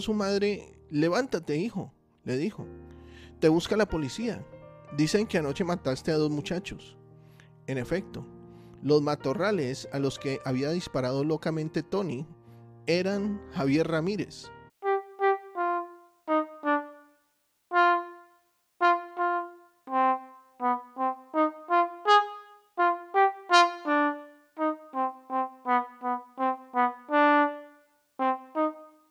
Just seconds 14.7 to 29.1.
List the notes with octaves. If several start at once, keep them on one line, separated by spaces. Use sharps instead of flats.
G4
G4
F4
D#4
D4
F4
F4
F4
C4
B3
C4
D#4
F4
G#4
F4
G4
F4
D4
D#4
C4
C4
B3
B3
C4
B3
D4
C4
D#4